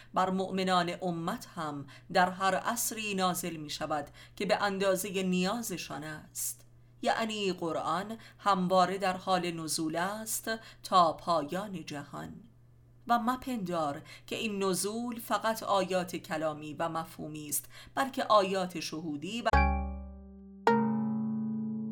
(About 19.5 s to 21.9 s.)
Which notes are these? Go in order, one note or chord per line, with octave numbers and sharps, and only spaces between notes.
C#2 G3 C#4 G5 D7
A2 C#3 A3 A#4